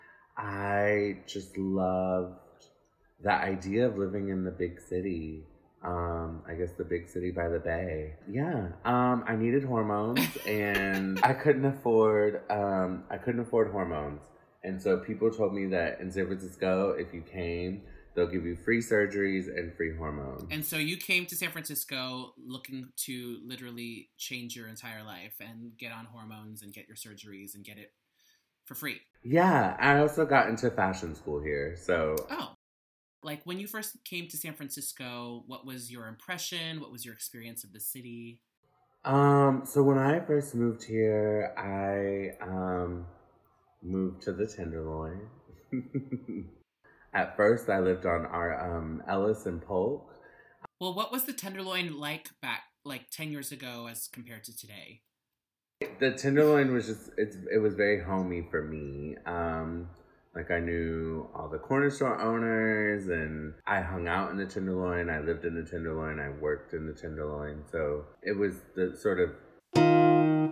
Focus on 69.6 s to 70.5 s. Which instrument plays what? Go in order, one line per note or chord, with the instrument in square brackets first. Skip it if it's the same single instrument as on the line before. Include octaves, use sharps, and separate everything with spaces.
[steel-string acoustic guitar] D#3 [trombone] F4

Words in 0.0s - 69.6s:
I just loved the idea of living in the big city. Um, I guess the big city by the bay. Yeah. Um, I needed hormones and I couldn't afford, um, I couldn't afford hormones. And so people told me that in San Francisco, if you came, they'll give you free surgeries and free hormones. And so you came to San Francisco looking to literally change your entire life and get on hormones and get your surgeries and get it for free. Yeah, I also got into fashion school here. So Oh. Like when you first came to San Francisco, what was your impression? What was your experience of the city? Um, so when I first moved here, I um moved to the Tenderloin. At first, I lived on our um, Ellis and Polk. Well, what was the Tenderloin like back like 10 years ago as compared to today? The Tenderloin was just it's it was very homey for me. Um, like I knew all the corner store owners, and I hung out in the Tenderloin. I lived in the Tenderloin. I worked in the Tenderloin, so it was the sort of